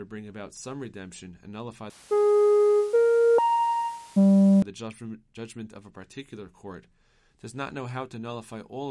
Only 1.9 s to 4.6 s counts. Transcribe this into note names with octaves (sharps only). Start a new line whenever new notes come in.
G#4
A#4
A#5
G3